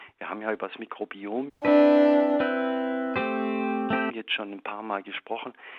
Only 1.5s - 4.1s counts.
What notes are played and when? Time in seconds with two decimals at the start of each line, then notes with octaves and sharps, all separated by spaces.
1.64 C4 D4 E4 B4
2.40 C4 E4 B4
3.16 A3 C4 G4 C5
3.90 A3 C4 G4 C5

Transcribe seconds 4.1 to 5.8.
jetzt schon ein paar Mal gesprochen,